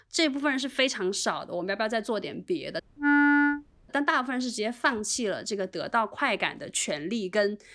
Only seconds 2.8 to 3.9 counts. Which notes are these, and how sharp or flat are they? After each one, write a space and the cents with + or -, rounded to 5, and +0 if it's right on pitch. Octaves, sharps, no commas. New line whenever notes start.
D4 -25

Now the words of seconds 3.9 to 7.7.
但大部分人是直接放弃了这个得到快感的权利，跟